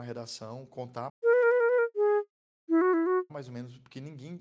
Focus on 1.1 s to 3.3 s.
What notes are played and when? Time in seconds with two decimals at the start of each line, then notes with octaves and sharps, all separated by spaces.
1.24 A#4
1.33 B4
1.43 A#4
1.51 B4
1.60 A#4
1.69 B4
1.78 A#4
1.96 G#4
2.69 E4
2.81 F#4
2.94 E4
3.06 F#4